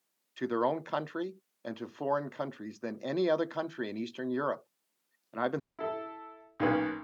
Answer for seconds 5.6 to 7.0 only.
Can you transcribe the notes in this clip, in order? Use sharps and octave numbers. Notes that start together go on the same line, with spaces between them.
E4 A4
B1 D#3 A#3 C#4 B4